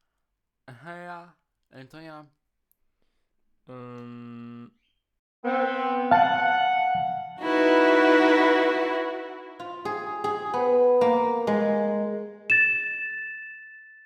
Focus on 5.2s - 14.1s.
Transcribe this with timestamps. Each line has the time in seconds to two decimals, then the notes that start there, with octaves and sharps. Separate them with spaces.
5.44 B3 C4
6.11 F5 F#5 A5
7.41 D#4 E4 F#4 B4
9.60 F4
9.85 G#4
10.24 G#4
10.54 B3
11.01 A#3
11.47 G#3
12.50 A6 E7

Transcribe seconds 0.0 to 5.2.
Aham, já. Então já. Hum,